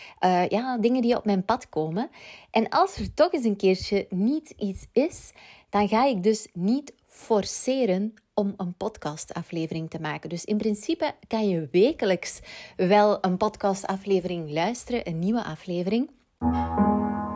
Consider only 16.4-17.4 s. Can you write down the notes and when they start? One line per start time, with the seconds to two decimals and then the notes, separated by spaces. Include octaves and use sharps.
16.41 E2
16.77 G#3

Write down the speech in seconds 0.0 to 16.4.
uh, ja, dingen die op mijn pad komen. En als er toch eens een keertje niet iets is, dan ga ik dus niet forceren om een podcastaflevering te maken. Dus in principe kan je wekelijks wel een podcastaflevering luisteren, een nieuwe aflevering.